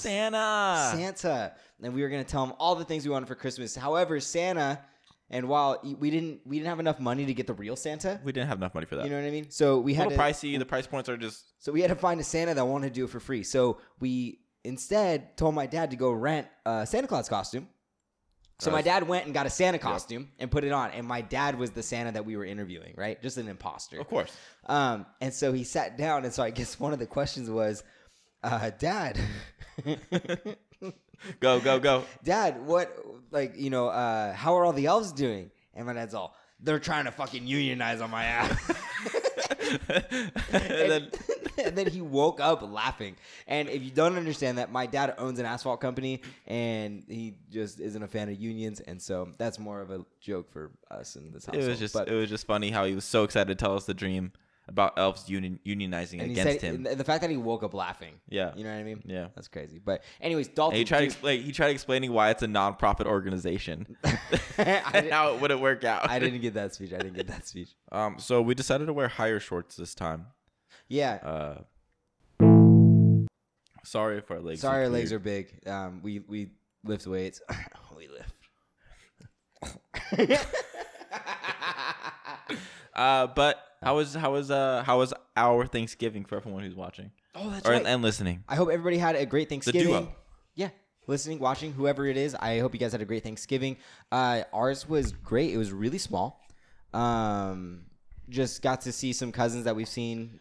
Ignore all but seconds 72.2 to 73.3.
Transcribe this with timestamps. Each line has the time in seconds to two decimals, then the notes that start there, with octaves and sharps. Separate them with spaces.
72.40 A2 E3 A3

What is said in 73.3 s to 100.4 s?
sorry if our legs. Sorry, our legs are big. Um, we we lift weights. we lift. Uh, but how was how was uh how was our Thanksgiving for everyone who's watching? Oh, that's or right. and listening. I hope everybody had a great Thanksgiving. The duo. Yeah, listening, watching, whoever it is. I hope you guys had a great Thanksgiving. Uh, ours was great. It was really small. Um, just got to see some cousins that we've seen.